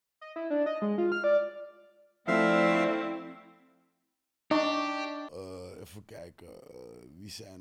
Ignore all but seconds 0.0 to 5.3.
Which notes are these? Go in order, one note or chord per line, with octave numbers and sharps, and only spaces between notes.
D#5
E4
D4
D#5
G#3
F4
F6
D5
D3 F3 A3 C4 E4 E5 F5
D4 D#4 G4 D#5 C#6 D6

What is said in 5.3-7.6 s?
eh, even kijken, eh, wie zijn